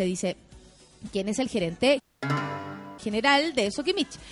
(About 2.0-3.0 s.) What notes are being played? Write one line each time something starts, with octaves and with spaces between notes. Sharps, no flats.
C#3
D3
G2